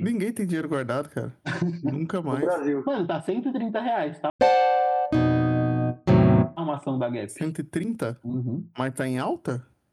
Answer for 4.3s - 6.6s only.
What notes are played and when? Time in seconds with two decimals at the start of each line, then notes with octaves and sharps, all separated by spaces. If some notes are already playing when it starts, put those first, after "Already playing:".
4.41 C5 D5 F#5 A5
5.12 F2 B2 D#4
6.07 E2 A2 C3 D#3 F#3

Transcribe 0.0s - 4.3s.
Ninguém tem dinheiro guardado, cara. Nunca mais. Brasil. Mano, tá 130 reais, tá?